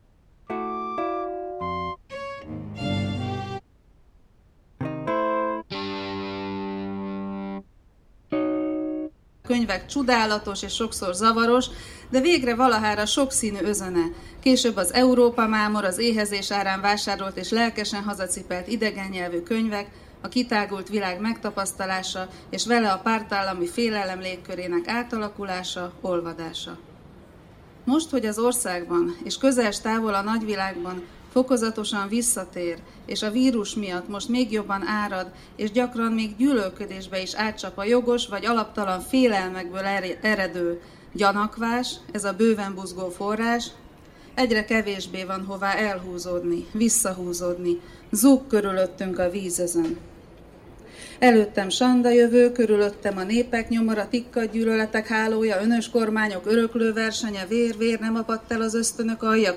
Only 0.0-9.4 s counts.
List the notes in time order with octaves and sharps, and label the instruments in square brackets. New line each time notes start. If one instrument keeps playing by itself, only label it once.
[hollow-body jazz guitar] A3 E4 F#4 [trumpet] D6
[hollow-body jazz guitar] E4 [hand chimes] F#4 D5 F5
[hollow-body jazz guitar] F2 [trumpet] C6
[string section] C#5
D#2 G#2
G1 C2 G3 D4 F5
B2 G4
[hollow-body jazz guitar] C3 D#3 D#4
[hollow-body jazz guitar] A3 E4 [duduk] C5
[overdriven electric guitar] G3 D4
[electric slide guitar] D#4 F#4 C#5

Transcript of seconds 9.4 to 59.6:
könyvek csodálatos és sokszor zavaros, de végre valahára sokszínű özöne. Később az Európa mámor, az éhezés árán vásárolt és lelkesen hazacipelt idegen nyelvű könyvek, a kitágult világ megtapasztalása, és vele a pártállami félelem légkörének átalakulása, olvadása. Most, hogy az országban és közel távol a nagyvilágban fokozatosan visszatér, és a vírus miatt most még jobban árad, és gyakran még gyűlölködésbe is átcsap a jogos vagy alaptalan félelmekből eredő gyanakvás, ez a bőven buzgó forrás, egyre kevésbé van hová elhúzódni, visszahúzódni, zúg körülöttünk a vízezön. Előttem sanda jövő, körülöttem a népek nyomora, tikkat gyűlöletek hálója, önös kormányok, öröklő versenye, vér, vér, nem apadt el az ösztönök alja,